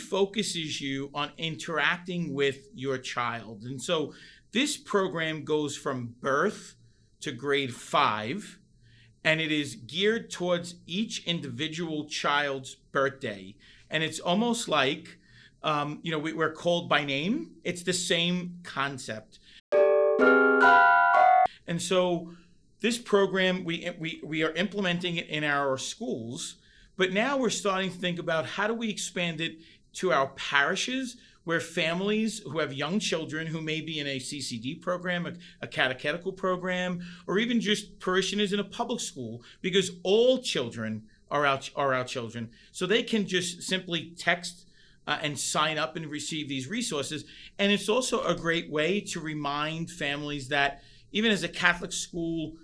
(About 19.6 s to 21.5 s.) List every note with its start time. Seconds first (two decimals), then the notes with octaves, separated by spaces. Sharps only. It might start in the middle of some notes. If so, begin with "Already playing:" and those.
19.72 G4 A4 D5
20.19 C4 G4 G#4 B4 D#5 F6
20.61 F5 G5 B5 F6 F#6
21.14 D#5 F5 F#5 C#6